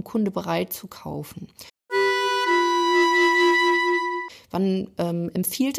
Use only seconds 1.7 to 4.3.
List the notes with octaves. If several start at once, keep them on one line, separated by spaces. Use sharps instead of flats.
G4 B4
F4 B5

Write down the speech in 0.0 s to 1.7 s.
ein Kunde bereit zu kaufen?